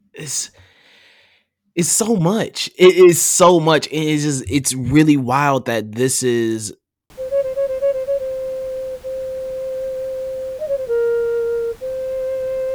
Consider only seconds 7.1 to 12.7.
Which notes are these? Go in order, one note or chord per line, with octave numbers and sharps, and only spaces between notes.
C5
C#5
C5
C#5
C5
C#5
C5
C#5
C5
C5
D#5
C#5
C5
A#4
C5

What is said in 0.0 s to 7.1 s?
it's it's so much. It is so much. It is just it's really wild that this is.